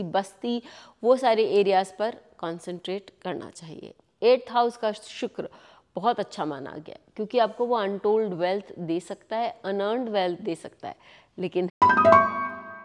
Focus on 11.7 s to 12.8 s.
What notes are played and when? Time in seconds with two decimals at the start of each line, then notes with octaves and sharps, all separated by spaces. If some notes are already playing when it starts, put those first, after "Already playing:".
11.82 B5
11.89 G6
11.97 D#6
12.05 E5
12.12 C#6